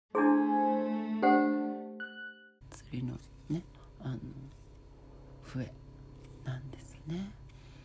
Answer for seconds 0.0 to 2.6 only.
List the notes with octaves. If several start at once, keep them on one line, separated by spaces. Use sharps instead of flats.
A3 D4 E4 G#4 C5 G#5
D4 G4 C5 F#5
F#6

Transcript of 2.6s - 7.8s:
りのねあの笛なんですね。